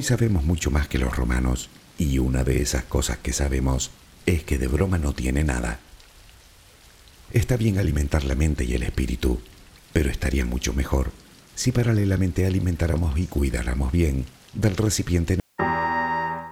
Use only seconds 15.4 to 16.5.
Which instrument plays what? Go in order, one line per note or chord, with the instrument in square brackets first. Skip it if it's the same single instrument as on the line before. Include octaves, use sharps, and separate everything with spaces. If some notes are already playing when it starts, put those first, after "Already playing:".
[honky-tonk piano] E2 G4 [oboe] A#5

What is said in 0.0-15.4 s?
sabemos mucho más que los romanos y una de esas cosas que sabemos es que de broma no tiene nada. Está bien alimentar la mente y el espíritu, pero estaría mucho mejor si paralelamente alimentáramos y cuidáramos bien del recipiente en